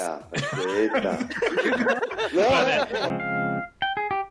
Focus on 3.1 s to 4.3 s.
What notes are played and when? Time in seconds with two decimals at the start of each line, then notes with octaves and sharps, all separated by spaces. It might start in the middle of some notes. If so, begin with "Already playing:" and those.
Already playing: C#3 F3 G#3 C4
3.20 F5
3.82 G5
3.97 G#4
4.11 G4